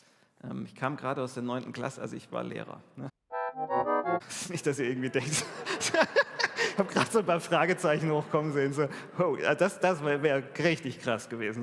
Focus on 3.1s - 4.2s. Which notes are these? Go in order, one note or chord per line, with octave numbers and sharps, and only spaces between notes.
B4 E5 G5 A5
D#3 C4
D#2 B2 C4 B4 C#5 A#5
B3 D#4 G#4 D5
A2 F3 F#4 F5 G#5